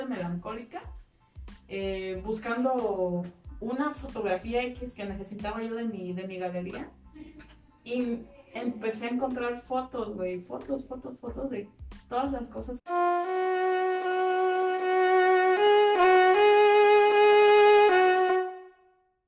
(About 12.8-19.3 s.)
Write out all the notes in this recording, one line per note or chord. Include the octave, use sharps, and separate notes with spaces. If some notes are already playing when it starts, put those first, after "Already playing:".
F4
F#4
F#4
F#4
G#4
F#4
G#4
G#4
F#4